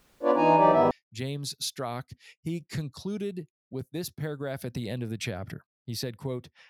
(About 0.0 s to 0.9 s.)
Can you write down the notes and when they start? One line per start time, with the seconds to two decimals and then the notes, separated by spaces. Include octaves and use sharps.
0.23 B3 D4 F4 B4 C#5 D5
0.36 E3 D#4 G#5 A#5
0.57 E3 F#3 D#4 G4 D5
0.72 G#2 D#3 B3 E4 E5